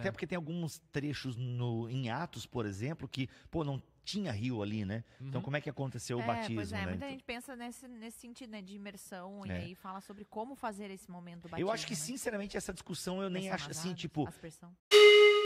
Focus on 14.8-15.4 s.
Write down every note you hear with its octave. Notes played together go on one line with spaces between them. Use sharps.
G#4